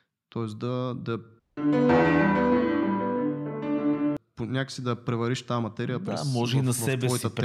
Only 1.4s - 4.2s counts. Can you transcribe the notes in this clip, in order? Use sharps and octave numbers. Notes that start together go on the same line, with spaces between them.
D3
B3
E2
D4
G3
B3
A2
D4
G3
B3
D3
D3
A3
D4
D3
D3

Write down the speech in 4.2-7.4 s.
някакси да превариш тази материя да, през, може в, и на себе си